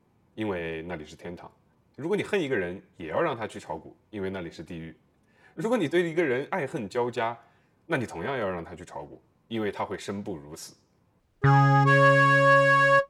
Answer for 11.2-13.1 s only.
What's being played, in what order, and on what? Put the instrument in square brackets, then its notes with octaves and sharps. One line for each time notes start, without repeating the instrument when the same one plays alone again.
[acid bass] C#3 [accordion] G#4
[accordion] C#5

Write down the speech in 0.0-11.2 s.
因为那里是天堂；如果你恨一个人，也要让他去炒股，因为那里是地狱；如果你对一个人爱恨交加，那你同样要让他去炒股，因为他会生不如死。”